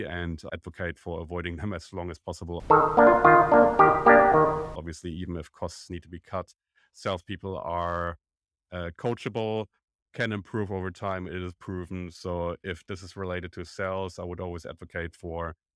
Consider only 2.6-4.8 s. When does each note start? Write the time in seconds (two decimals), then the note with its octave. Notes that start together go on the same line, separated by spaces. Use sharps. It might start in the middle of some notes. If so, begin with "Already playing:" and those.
2.70 D#3 A4
2.97 A#3 D4
3.07 F4
3.25 D#3 F4
3.52 A#3 D4
3.79 D#3 G4
4.06 A#3 D4 G4
4.34 D#3